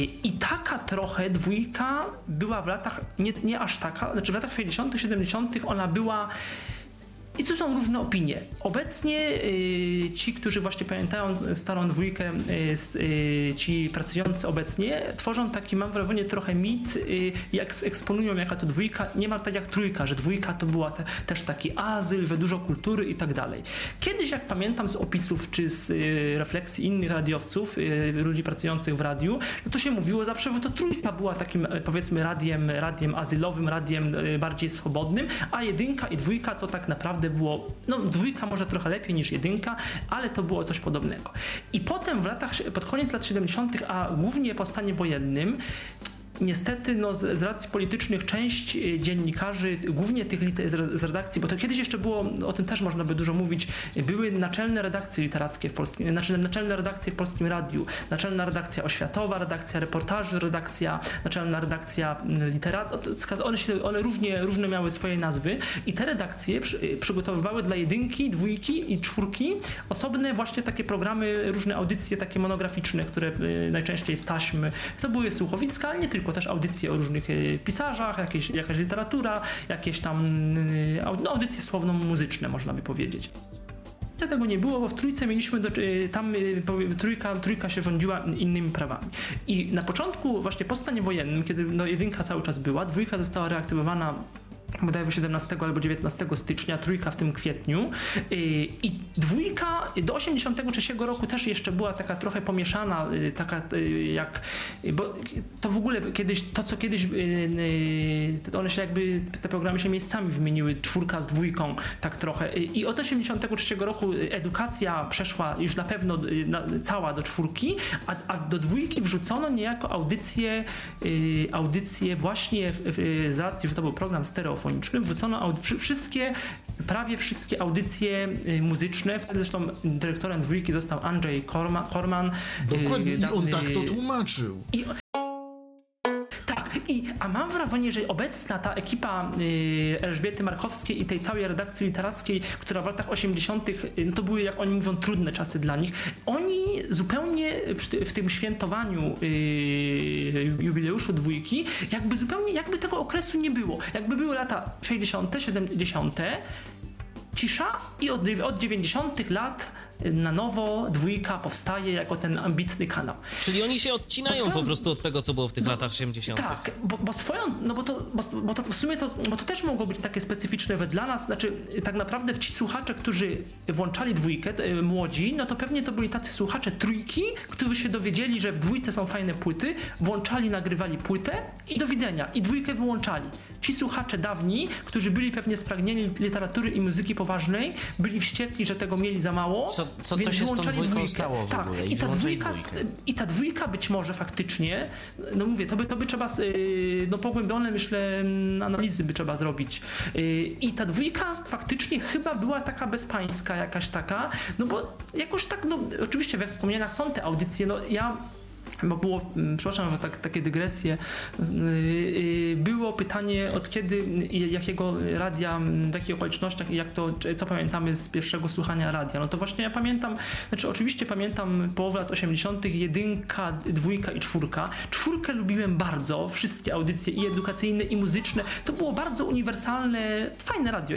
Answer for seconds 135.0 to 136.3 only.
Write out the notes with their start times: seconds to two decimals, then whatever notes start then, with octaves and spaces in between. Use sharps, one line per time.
135.14 C#4
136.05 B3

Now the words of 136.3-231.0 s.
tak, i, a mam wrażenie, że obecna ta ekipa y, Elżbiety Markowskiej i tej całej redakcji literackiej, która w latach 80., no to były, jak oni mówią, trudne czasy dla nich, oni zupełnie w tym świętowaniu y, jubileuszu dwójki, jakby zupełnie, jakby tego okresu nie było. Jakby były lata 60., 70., cisza i od, od 90 lat na nowo dwójka powstaje jako ten ambitny kanał. Czyli oni się odcinają swoją, po prostu od tego, co było w tych no, latach 80. Tak, bo, bo, swoją, no bo to, bo, bo, to w sumie to, bo to też mogło być takie specyficzne dla nas, znaczy tak naprawdę ci słuchacze, którzy włączali dwójkę, młodzi, no to pewnie to byli tacy słuchacze trójki, którzy się dowiedzieli, że w dwójce są fajne płyty, włączali, nagrywali płytę i do widzenia, i dwójkę wyłączali. Ci słuchacze dawni, którzy byli pewnie spragnieni literatury i muzyki poważnej, byli wściekli, że tego mieli za mało. Co, co to się z tą dwójką dwójkę. stało w tak, ogóle? I, ta dwójka, I ta dwójka być może faktycznie, no mówię, to by, to by trzeba, y, no pogłębione myślę analizy by trzeba zrobić. Y, I ta dwójka faktycznie chyba była taka bezpańska jakaś taka, no bo jakoś tak, no oczywiście we wspomnieniach są te audycje, no ja bo było, mm, przepraszam, że tak, takie dygresje, y, y, było pytanie od kiedy, jakiego radia, w jakich okolicznościach i jak to, co pamiętamy z pierwszego słuchania radia. No to właśnie ja pamiętam, znaczy oczywiście pamiętam połowę lat 80., jedynka, dwójka i czwórka. Czwórkę lubiłem bardzo, wszystkie audycje i edukacyjne i muzyczne. To było bardzo uniwersalne, fajne radio.